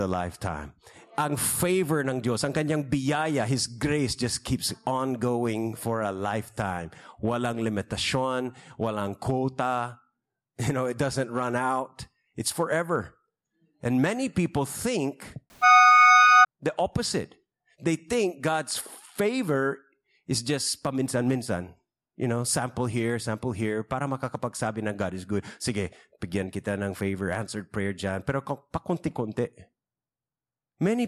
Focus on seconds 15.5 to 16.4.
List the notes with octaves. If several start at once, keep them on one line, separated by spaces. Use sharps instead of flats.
F#5 D#6